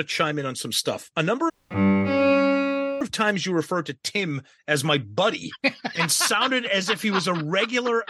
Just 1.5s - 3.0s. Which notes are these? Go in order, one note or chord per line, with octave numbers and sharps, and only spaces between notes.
G2
C#4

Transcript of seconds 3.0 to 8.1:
of times you referred to Tim as my buddy and sounded as if he was a regular